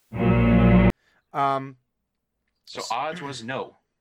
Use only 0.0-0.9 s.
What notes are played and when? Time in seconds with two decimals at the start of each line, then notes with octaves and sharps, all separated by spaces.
0.15 A#1 A#2 F#3